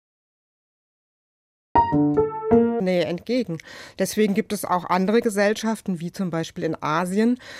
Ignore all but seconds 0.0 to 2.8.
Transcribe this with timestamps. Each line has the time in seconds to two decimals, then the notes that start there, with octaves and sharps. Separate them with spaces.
1.75 A#5
1.92 D3
2.17 A4
2.51 A#3